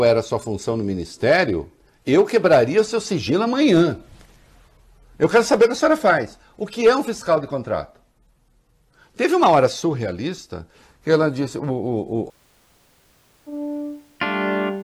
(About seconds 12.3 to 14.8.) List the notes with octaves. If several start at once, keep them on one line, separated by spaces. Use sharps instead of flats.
D4
G3 A3 D4 F4